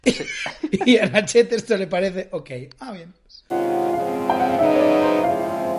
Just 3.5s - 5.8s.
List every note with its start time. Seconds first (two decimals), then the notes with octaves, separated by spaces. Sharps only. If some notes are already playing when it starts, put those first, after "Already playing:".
Already playing: C3 D#3 G#3 C#4 F4 F#5
3.93 C#3 F3 G#3 C4 F5
4.30 G5
4.39 F#5
4.49 F5
4.58 C#3 F#3 B3 D#4 E5
4.75 C#5
4.79 D5
5.02 C5
5.24 C#3 F3 G#3 C4 E4 F5